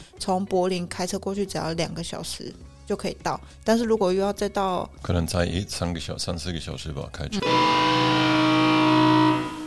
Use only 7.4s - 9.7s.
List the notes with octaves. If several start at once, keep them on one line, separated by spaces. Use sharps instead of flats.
D#4 B4